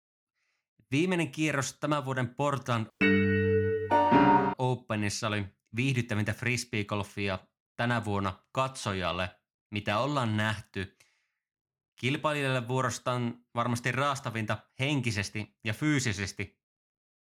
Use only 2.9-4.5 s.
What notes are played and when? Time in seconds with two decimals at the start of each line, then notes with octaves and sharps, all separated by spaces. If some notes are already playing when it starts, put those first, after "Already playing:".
3.01 G2 A4 F#6 A#6 C#7 E7
3.91 D4 F#5 A#5
4.11 C2 C#3 G3 D4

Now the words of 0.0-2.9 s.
Viimeinen kierros tämän vuoden Portland